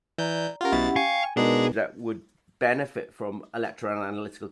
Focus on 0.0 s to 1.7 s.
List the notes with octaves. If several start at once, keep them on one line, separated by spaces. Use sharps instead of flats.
E3 D5 A#5 G6
C#4 F4 G4 A#4 F#5
B1 B2 E4 A6
F5 G5 G#5 C#6
B2 G#3 B3 D4 D#4 G#4 A#4 B4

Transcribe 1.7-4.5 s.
that would benefit from electroanalytical